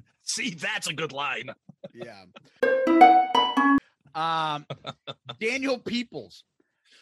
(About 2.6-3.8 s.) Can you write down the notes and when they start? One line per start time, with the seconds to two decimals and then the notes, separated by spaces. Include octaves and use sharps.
2.63 C5
2.87 E4
3.01 F#5
3.35 B5
3.57 C#4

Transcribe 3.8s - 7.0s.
Um, Daniel Peoples,